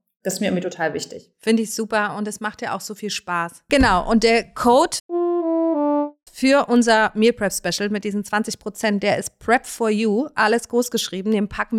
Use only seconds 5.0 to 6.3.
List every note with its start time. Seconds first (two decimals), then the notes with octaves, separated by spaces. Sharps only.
5.11 F4
5.42 E4
5.74 D4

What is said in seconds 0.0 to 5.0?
Das ist mir irgendwie total wichtig. Finde ich super und es macht ja auch so viel Spaß. Genau, und der Code